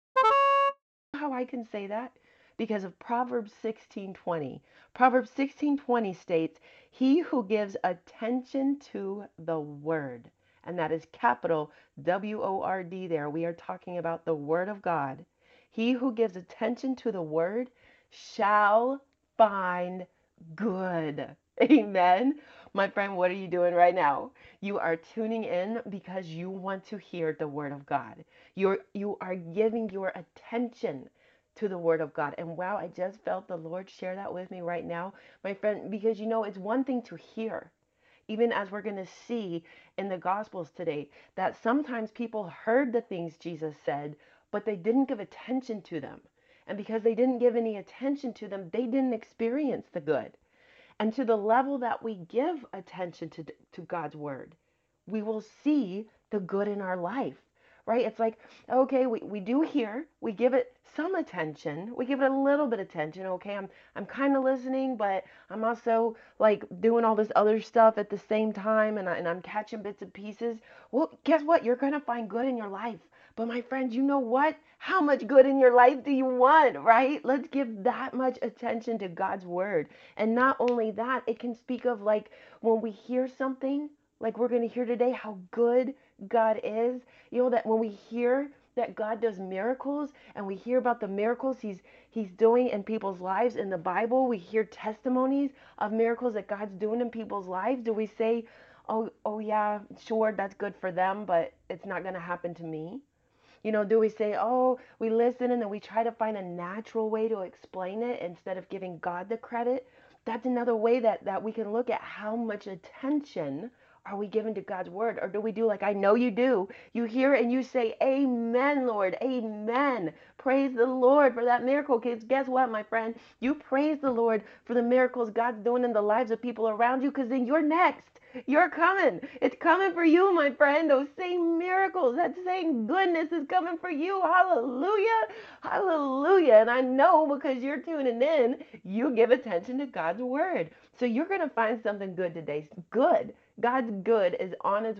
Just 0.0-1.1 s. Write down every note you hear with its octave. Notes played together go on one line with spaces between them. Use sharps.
C5
A4
C#5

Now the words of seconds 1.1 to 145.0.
how I can say that? Because of Proverbs 16:20. Proverbs 16:20 states, "He who gives attention to the word." And that is capital W O R D there. We are talking about the word of God. He who gives attention to the word shall find good. Amen. My friend, what are you doing right now? You are tuning in because you want to hear the word of God. You're you are giving your attention to the word of God. And wow, I just felt the Lord share that with me right now, my friend, because you know, it's one thing to hear, even as we're going to see in the Gospels today, that sometimes people heard the things Jesus said, but they didn't give attention to them. And because they didn't give any attention to them, they didn't experience the good. And to the level that we give attention to, to God's word, we will see the good in our life right? It's like, okay, we, we do hear, we give it some attention, we give it a little bit of attention. Okay, I'm I'm kind of listening, but I'm also like doing all this other stuff at the same time, and, I, and I'm catching bits and pieces. Well, guess what? You're gonna find good in your life. But my friends, you know what? How much good in your life do you want, right? Let's give that much attention to God's word. And not only that, it can speak of like when we hear something, like we're going to hear today, how good God is. You know, that when we hear that God does miracles and we hear about the miracles he's he's doing in people's lives in the Bible, we hear testimonies of miracles that God's doing in people's lives. Do we say, "Oh, oh yeah, sure, that's good for them, but it's not going to happen to me?" You know, do we say, "Oh, we listen and then we try to find a natural way to explain it instead of giving God the credit?" That's another way that that we can look at how much attention are we given to God's word? Or do we do like I know you do? You hear and you say, Amen, Lord. Amen. Praise the Lord for that miracle. Because guess what, my friend? You praise the Lord for the miracles God's doing in the lives of people around you because then you're next. You're coming. It's coming for you, my friend. Those same miracles, that same goodness is coming for you. Hallelujah. Hallelujah. And I know because you're tuning in, you give attention to God's word. So you're going to find something good today. Good. God's good is on his